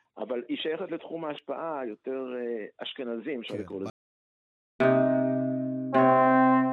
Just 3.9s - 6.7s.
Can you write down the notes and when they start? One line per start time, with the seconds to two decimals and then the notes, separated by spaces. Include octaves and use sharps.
4.80 C3 D#4
5.94 C3 C4 C#5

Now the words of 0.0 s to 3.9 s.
אבל היא שייכת לתחום ההשפעה יותר אה, אשכנזים, אפשר כן, לקרוא לזה.